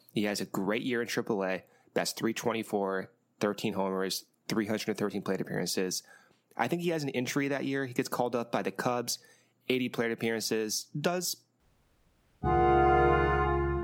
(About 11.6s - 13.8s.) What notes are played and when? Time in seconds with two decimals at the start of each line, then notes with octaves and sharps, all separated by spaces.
12.44 C#2 A#2 D#3 F4 G#4 F#5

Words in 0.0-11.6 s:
He has a great year in AAA. Best 324, 13 homers, 313 plate appearances. I think he has an injury that year. He gets called up by the Cubs, 80 plate appearances, does,